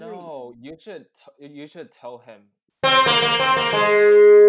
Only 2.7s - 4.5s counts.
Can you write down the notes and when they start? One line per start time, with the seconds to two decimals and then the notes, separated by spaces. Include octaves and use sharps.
2.84 C4
3.06 A#3
3.23 A#3
3.39 C4
3.57 A#3
3.73 G#3